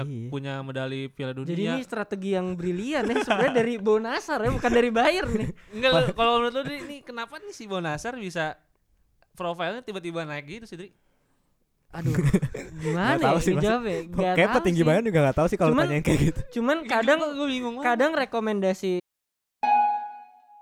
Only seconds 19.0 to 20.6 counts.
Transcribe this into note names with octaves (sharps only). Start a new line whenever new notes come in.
F#5 G#5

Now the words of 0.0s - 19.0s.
Iya. punya medali Piala Dunia. Jadi ini strategi yang brilian ya sebenarnya dari Bonasar ya bukan dari Bayern nih. Enggak kalau menurut lu Dri, ini kenapa nih si Bonasar bisa profilnya tiba-tiba naik gitu sih Dri? Aduh, gimana tahu ya sih, Mas. ngejawab ya? Nggak Kayak tahu petinggi sih. banget juga nggak tahu sih kalau Cuman- tanyain kayak gitu. Cuman kadang gue bingung kadang rekomendasi